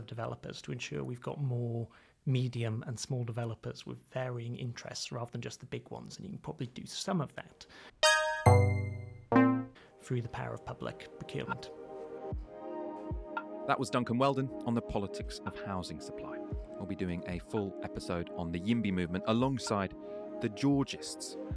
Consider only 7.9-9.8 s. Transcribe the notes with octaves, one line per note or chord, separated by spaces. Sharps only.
D#5 A#5 D#6 G6 G#6
G2 B2 C7
A#2 C4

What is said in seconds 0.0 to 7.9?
of developers to ensure we've got more medium and small developers with varying interests rather than just the big ones. And you can probably do some of that